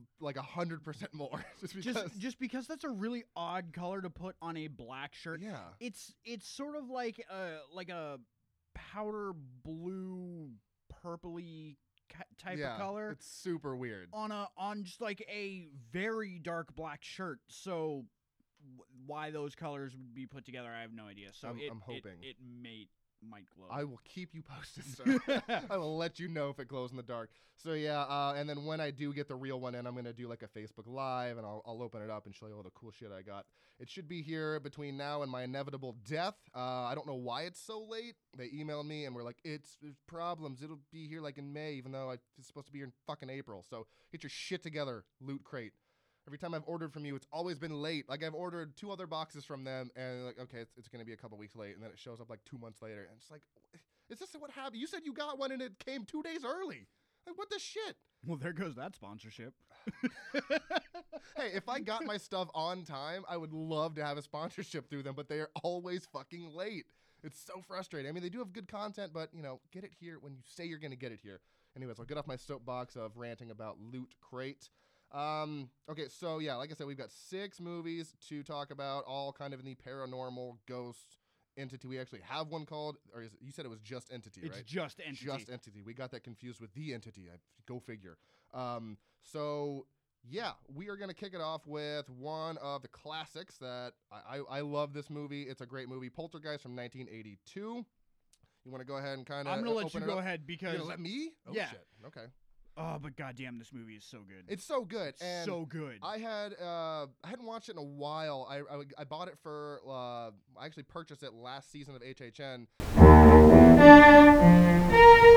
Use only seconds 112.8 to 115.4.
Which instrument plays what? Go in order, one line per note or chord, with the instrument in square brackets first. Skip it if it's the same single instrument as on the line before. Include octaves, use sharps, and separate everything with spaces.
[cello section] D#2
E2
D4
F3
A#4